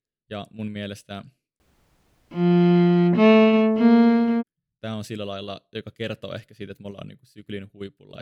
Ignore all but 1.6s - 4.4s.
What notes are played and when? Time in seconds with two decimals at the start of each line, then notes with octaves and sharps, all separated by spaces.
2.34 F3
3.16 A3
3.77 A#3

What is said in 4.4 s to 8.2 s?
tämä on sillä lailla, joka kertoo ehkä siitä, että me ollaan niin kuin syklin huipulla,